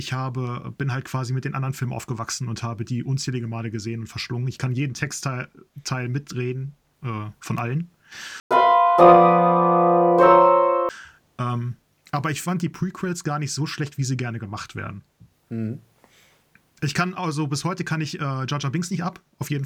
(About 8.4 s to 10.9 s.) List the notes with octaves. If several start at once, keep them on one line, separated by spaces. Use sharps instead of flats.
B4 F5 B5 C6
F3 B3 D5 D#6
C5 C#5 A#5 E6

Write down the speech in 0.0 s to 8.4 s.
Ich habe, bin halt quasi mit den anderen Filmen aufgewachsen und habe die unzählige Male gesehen und verschlungen. Ich kann jeden Textteil Teil mitreden, äh, von allen.